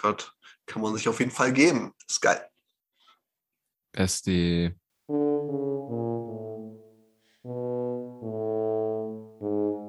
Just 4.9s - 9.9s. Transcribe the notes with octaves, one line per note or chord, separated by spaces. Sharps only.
D3
C#3
A#2
A2
B2
A2
G#2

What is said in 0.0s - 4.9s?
hat, kann man sich auf jeden Fall geben. ist geil. Die,